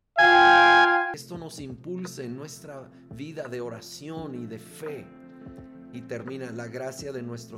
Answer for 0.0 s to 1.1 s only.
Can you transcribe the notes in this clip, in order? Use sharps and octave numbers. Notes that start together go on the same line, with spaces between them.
F4 F5 G5 G#5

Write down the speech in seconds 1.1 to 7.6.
esto nos impulse en nuestra vida de oración y de fe y termina, la gracia de nuestro